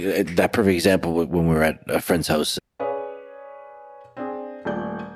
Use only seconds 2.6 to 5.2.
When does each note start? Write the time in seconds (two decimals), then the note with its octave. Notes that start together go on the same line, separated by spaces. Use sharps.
2.80 C#4 G#4 B4 C#5 D5
4.17 C4 D4 G#4
4.65 D#1 A#2 A3 D5 G6